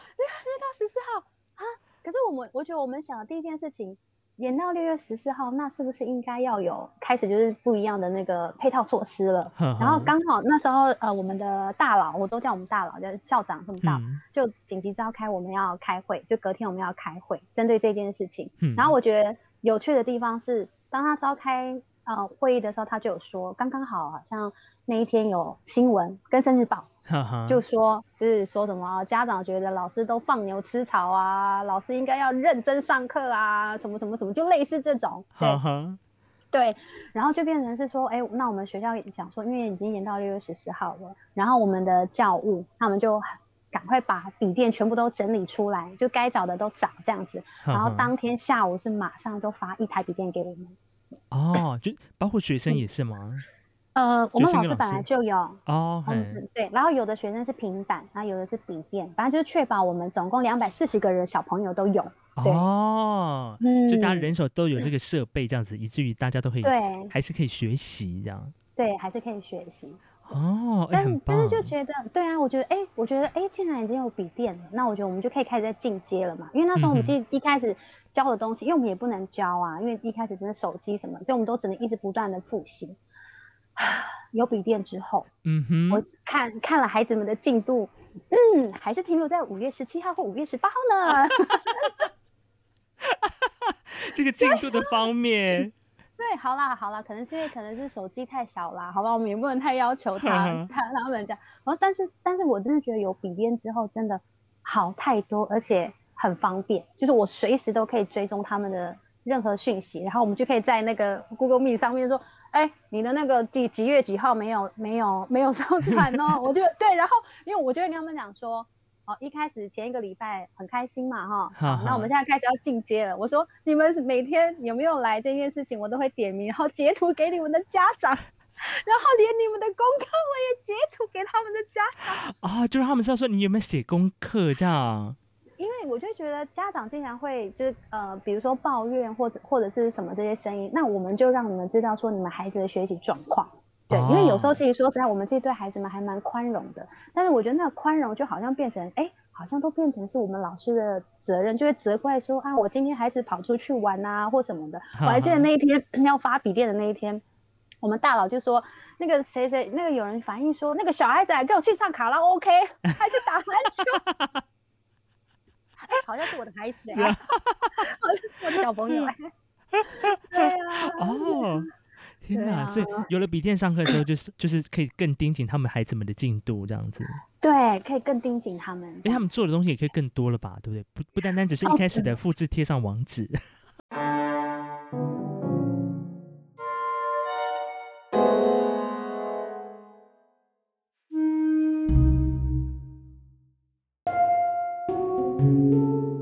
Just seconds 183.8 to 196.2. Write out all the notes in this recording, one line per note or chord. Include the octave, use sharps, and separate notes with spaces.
D3
D3 B3 E4
G3
A#2 D3 F3 C#4
A#4 D5 C6
F#5 A#5
G#3 A3 B3 G#4 C5
D#4
C2
F5
F#4
C4
C#3
A4